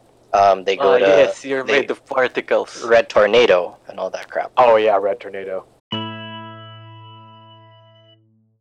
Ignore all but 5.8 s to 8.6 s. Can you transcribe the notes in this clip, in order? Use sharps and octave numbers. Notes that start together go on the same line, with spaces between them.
A2 E4 B5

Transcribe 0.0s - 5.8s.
um, they go oh to yes, you're they- made of particles. Red Tornado and all that crap. oh yeah, Red Tornado.